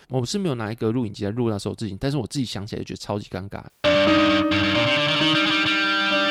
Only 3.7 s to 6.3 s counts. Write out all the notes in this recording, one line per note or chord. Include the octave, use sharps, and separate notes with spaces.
F2 D4
G2
G2 D#4
G#2
G2
G2
G2
A#2 D4
C3
D3
D#3
D3
D#3 D#4
G3
G#3
G3
G3
D4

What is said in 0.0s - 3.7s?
我是没有拿一个录影机来录那时候自己，但是我自己想起来就觉得超级尴尬。